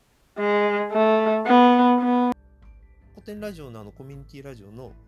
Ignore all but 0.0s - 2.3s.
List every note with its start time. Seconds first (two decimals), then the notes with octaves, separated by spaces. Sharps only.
0.38 G#3
0.92 A3
1.46 B3
1.99 B3